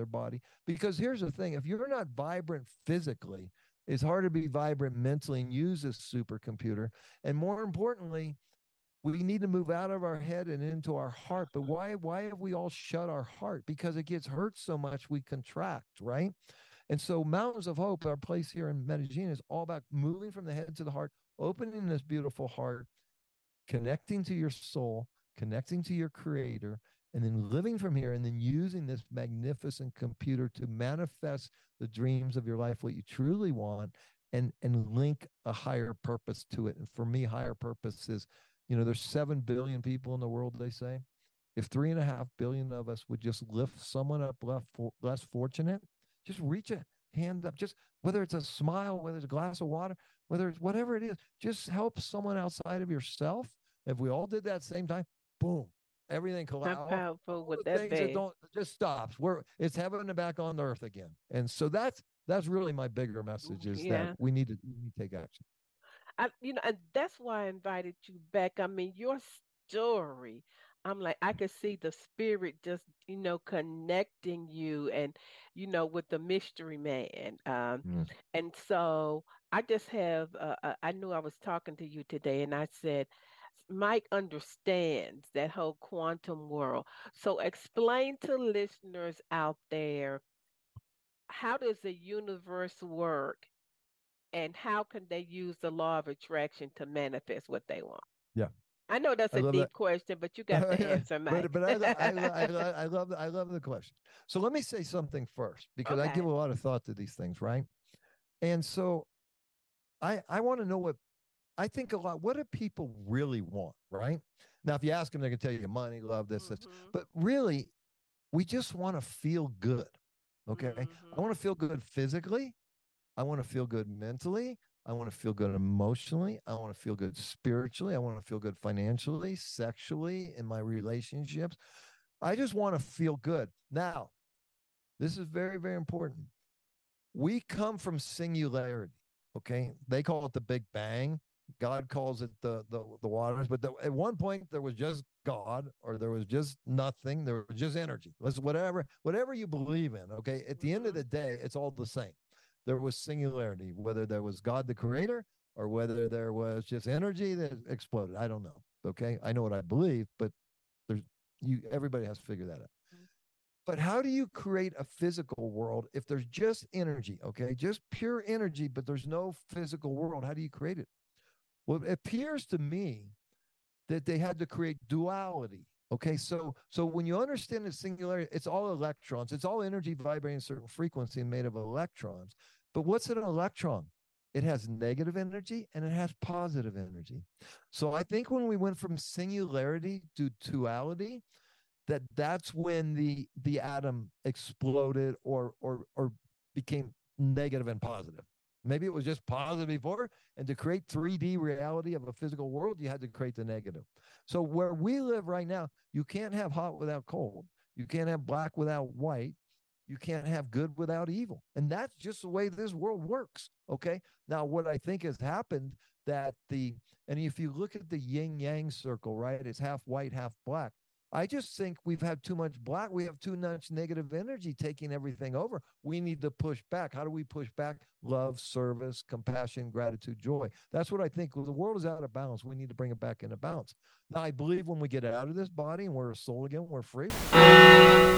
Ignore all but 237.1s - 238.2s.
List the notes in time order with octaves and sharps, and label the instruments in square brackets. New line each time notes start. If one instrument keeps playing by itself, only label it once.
[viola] E3 F#3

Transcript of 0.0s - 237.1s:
their body. Because here's the thing if you're not vibrant physically it's hard to be vibrant mentally and use this supercomputer. And more importantly we need to move out of our head and into our heart but why why have we all shut our heart because it gets hurt so much we contract right and so, Mountains of Hope, our place here in Medellin, is all about moving from the head to the heart, opening this beautiful heart, connecting to your soul, connecting to your creator, and then living from here and then using this magnificent computer to manifest the dreams of your life, what you truly want, and and link a higher purpose to it. And for me, higher purpose is, you know, there's seven billion people in the world, they say. If three and a half billion of us would just lift someone up less, less fortunate, just reach a hand up, just whether it's a smile, whether it's a glass of water, whether it's whatever it is, just help someone outside of yourself. If we all did that same time, boom, everything collapses. powerful would that be? That don't just stops. We're it's heaven and back on earth again. And so that's that's really my bigger message is yeah. that we need to, we need to take action. I, you know, and that's why I invited you back. I mean, your story I'm like, I could see the spirit just, you know, connecting you and, you know, with the mystery man. Um, mm. And so I just have, uh, uh, I knew I was talking to you today and I said, Mike understands that whole quantum world. So explain to listeners out there how does the universe work and how can they use the law of attraction to manifest what they want? Yeah. I know that's a deep that. question, but you got to answer, Mike. but, but I, I, I, I, love I love the question. So let me say something first because okay. I give a lot of thought to these things, right? And so I I want to know what I think a lot. What do people really want, right? Now, if you ask them, they can tell you money, love, this, mm-hmm. this. But really, we just want to feel good. Okay, mm-hmm. I want to feel good physically. I want to feel good mentally. I want to feel good emotionally. I want to feel good spiritually. I want to feel good financially, sexually, in my relationships. I just want to feel good. Now, this is very, very important. We come from singularity. Okay. They call it the Big Bang. God calls it the the, the waters. But the, at one point there was just God, or there was just nothing. There was just energy. Let's whatever, whatever you believe in. Okay. At the end of mm-hmm. the day, it's all the same there was singularity, whether there was God the creator or whether there was just energy that exploded. I don't know. Okay. I know what I believe, but there's you everybody has to figure that out. Mm-hmm. But how do you create a physical world if there's just energy? Okay, just pure energy, but there's no physical world. How do you create it? Well, it appears to me that they had to create duality. Okay, so so when you understand the singularity, it's all electrons. It's all energy vibrating a certain frequency and made of electrons. But what's an electron? It has negative energy and it has positive energy. So I think when we went from singularity to duality, that that's when the the atom exploded or or or became negative and positive. Maybe it was just positive before. And to create 3D reality of a physical world, you had to create the negative. So where we live right now, you can't have hot without cold. You can't have black without white. You can't have good without evil. And that's just the way this world works. Okay. Now, what I think has happened that the, and if you look at the yin yang circle, right, it's half white, half black. I just think we've had too much black. We have too much negative energy taking everything over. We need to push back. How do we push back? Love, service, compassion, gratitude, joy. That's what I think. The world is out of balance. We need to bring it back into balance. Now, I believe when we get out of this body and we're a soul again, we're free.